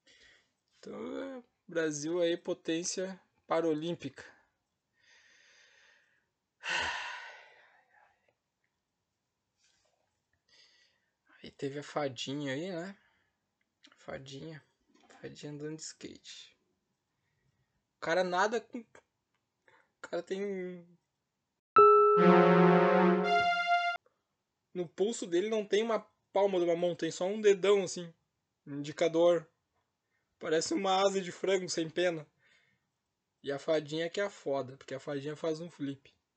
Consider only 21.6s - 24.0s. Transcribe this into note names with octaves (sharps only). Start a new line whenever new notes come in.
G#4 E6
F3 F#3
F5